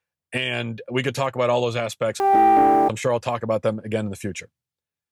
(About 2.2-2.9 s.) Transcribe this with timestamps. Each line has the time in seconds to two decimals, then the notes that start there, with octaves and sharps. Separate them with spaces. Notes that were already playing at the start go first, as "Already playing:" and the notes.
Already playing: G4
2.33 A3 E4
2.56 D3